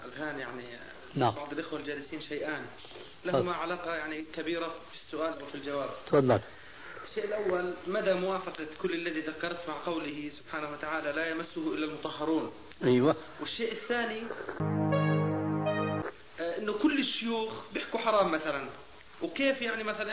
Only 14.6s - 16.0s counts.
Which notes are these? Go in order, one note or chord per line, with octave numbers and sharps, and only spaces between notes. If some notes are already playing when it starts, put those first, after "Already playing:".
Already playing: G#2 D#3
C#5
D#5